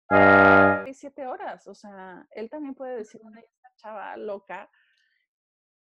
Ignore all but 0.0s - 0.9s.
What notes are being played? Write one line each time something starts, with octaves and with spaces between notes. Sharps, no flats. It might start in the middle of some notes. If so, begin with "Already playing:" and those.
G2 D#5 F5 G#5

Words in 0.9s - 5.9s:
ahí siete horas. O sea, él también puede decir, una esta chava loca.